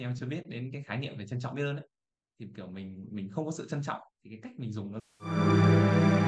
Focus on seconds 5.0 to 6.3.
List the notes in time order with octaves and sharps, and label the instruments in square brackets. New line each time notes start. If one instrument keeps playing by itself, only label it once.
[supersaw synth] G#2 E3 G3 D6
D6